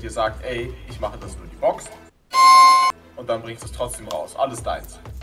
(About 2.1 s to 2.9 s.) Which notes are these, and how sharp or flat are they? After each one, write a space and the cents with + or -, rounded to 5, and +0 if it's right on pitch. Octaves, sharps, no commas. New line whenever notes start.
F#5 +0 C6 +15